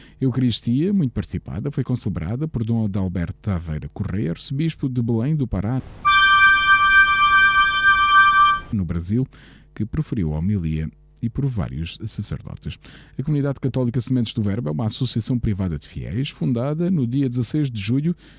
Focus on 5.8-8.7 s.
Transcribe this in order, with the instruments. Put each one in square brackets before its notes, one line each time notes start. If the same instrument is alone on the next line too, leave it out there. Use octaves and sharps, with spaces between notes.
[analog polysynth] D6 G6